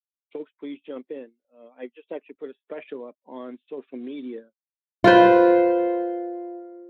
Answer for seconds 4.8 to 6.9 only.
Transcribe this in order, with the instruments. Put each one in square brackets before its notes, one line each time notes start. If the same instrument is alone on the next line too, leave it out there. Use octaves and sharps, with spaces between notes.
[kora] F4 B4 C5